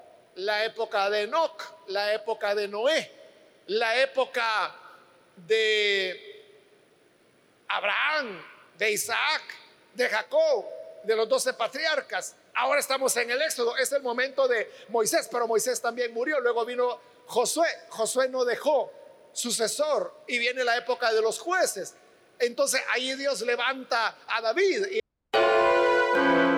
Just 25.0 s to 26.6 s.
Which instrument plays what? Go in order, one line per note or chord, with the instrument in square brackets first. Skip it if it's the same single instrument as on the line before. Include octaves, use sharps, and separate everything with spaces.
[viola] F4 [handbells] A4 C#5 E5 [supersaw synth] B4 [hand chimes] G5
[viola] F3 C#4 [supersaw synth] E4 [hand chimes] C5 G6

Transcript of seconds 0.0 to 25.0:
la época de Enoch, la época de Noé, la época de Abraham, de Isaac, de Jacob, de los doce patriarcas. Ahora estamos en el Éxodo, es el momento de Moisés, pero Moisés también murió. Luego vino Josué, Josué no dejó sucesor y viene la época de los jueces. Entonces ahí Dios levanta a David y